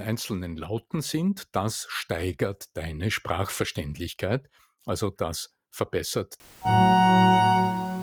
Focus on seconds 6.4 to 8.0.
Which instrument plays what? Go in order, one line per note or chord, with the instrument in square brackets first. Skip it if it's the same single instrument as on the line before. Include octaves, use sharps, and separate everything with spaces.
[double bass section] A2 F#3 [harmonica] F#5 A#5